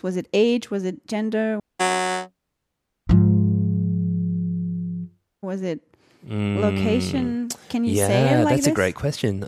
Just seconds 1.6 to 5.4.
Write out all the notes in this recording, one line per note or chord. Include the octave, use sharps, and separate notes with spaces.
F#3
G#2 F3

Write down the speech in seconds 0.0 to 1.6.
Was it age? Was it gender?